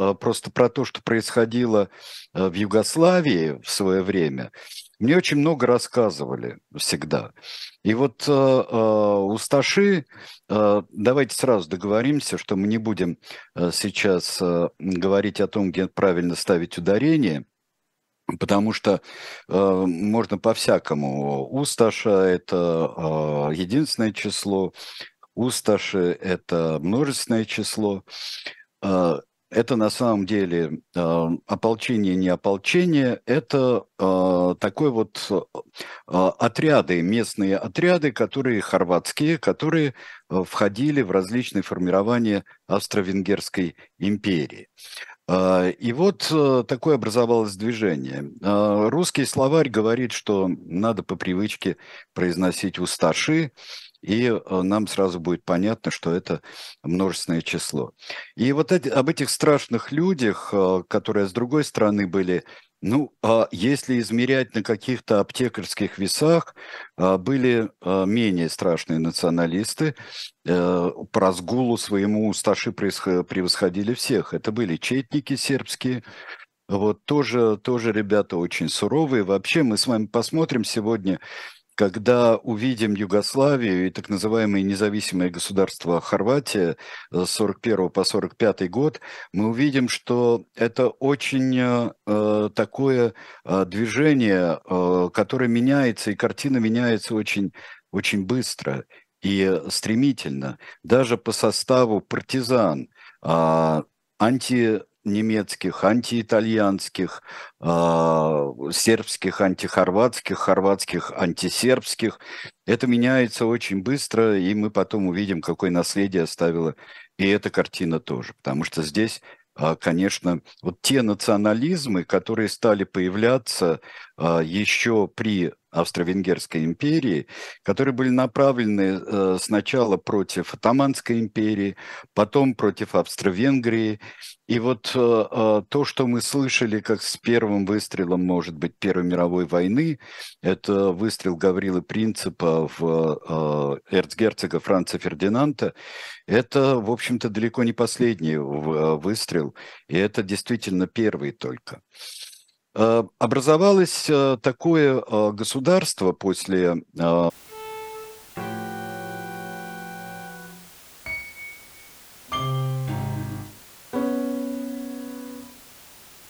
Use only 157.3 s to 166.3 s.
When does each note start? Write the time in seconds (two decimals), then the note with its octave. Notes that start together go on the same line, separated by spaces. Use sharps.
157.50 A4
158.37 A2 F3 F#4 G4 B4 C#5 G5
161.06 C#7
162.32 C3 D6 C7 G7
162.88 G#1 D#4
163.93 B3 C#4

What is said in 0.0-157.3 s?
просто про то, что происходило в Югославии в свое время, мне очень много рассказывали всегда. И вот усташи, давайте сразу договоримся, что мы не будем сейчас говорить о том, где правильно ставить ударение– Потому что э, можно по-всякому. Усташа– это э, единственное число, усташи– это множественное число. Э, это на самом деле э, ополчение, не ополчение, это э, такой вот э, отряды, местные отряды, которые хорватские, которые э, входили в различные формирования Австро-Венгерской империи. И вот э, такое образовалось движение. А, русский словарь говорит, что надо по привычке произносить усташи, и э, нам сразу будет понятно, что это множественное число. И вот об этих страшных людях, э, которые с другой стороны были ну, а если измерять на каких-то аптекарских весах, а, были а, менее страшные националисты. Э, по разгулу своему усташи превосходили всех. Это были четники сербские, вот тоже, тоже ребята очень суровые. Вообще мы с вами посмотрим сегодня когда увидим Югославию и так называемое независимое государство Хорватия с 41 по 45 год, мы увидим, что это очень э, такое э, движение, э, которое меняется, и картина меняется очень, очень быстро и стремительно. Даже по составу партизан, э, анти немецких, антиитальянских, э, сербских, антихорватских, хорватских, антисербских. Это меняется очень быстро, и мы потом увидим, какое наследие оставила и эта картина тоже. Потому что здесь а, конечно, вот те национализмы, которые стали появляться а, еще при Австро-Венгерской империи, которые были направлены э, сначала против Атаманской империи, потом против Австро-Венгрии. И вот э, э, то, что мы слышали, как с первым выстрелом, может быть, Первой мировой войны, это выстрел Гаврилы Принципа в эрцгерцога Франца Фердинанда, это, в общем-то, далеко не последний выстрел, и это действительно первый только. Э, образовалось э, такое э, государство после